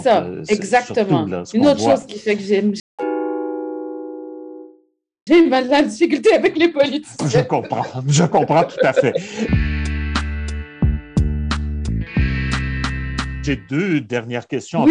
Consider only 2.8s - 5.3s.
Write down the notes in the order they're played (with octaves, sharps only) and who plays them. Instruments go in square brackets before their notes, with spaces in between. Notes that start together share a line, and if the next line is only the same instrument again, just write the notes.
[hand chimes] D#4 F#4 G4 B4 G#5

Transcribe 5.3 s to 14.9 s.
mal la difficulté avec les politiciens. Je comprends, je comprends tout à fait. J'ai deux dernières questions oui.